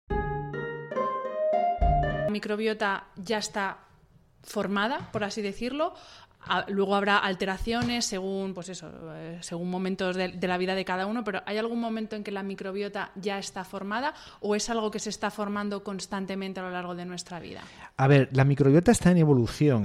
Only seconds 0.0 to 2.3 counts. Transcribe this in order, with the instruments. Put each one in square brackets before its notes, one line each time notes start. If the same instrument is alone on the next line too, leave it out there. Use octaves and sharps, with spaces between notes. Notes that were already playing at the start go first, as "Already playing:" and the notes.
[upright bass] D3 [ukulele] G#4
[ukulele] A#4
D5
C5
D#5
F5
[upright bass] D3 [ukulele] F5
[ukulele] D5
D#5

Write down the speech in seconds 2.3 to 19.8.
microbiota ya está formada, por así decirlo, luego habrá alteraciones según, pues eso, eh, según momentos de, la vida de cada uno, pero ¿hay algún momento en que la microbiota ya está formada o es algo que se está formando constantemente a lo largo de nuestra vida? A ver, la microbiota está en evolución.